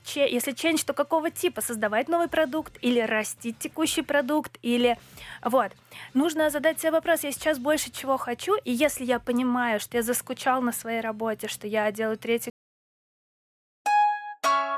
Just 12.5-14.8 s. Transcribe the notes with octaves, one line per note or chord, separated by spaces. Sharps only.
G#5
C#4 E5 C#6 F6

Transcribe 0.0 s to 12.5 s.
че, если ченч, то какого типа, создавать новый продукт или растить текущий продукт, или вот. Нужно задать себе вопрос, я сейчас больше чего хочу, и если я понимаю, что я заскучал на своей работе, что я делаю третий